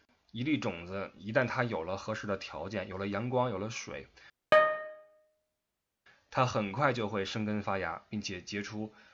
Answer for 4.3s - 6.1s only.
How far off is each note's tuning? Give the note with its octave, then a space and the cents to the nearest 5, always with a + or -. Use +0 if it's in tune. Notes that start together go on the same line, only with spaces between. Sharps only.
D#5 -15